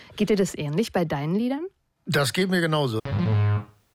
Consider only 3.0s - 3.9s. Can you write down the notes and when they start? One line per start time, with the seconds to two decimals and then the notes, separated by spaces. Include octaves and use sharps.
3.05 C#3
3.12 G2
3.19 F3
3.25 A2
3.32 G#2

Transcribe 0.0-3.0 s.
Geht dir das ähnlich bei deinen Liedern? Das geht mir genauso.